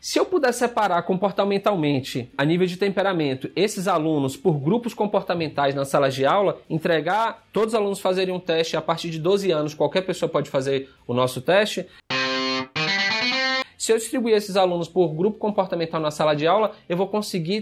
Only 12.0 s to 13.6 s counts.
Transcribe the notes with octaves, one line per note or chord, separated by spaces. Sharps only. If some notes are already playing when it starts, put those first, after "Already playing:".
C3
D#3
G3
G3
A3
B3
C4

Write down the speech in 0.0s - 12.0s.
Se eu puder separar comportamentalmente, a nível de temperamento, esses alunos por grupos comportamentais na sala de aula, entregar todos os alunos fazerem um teste a partir de 12 anos, qualquer pessoa pode fazer o nosso teste.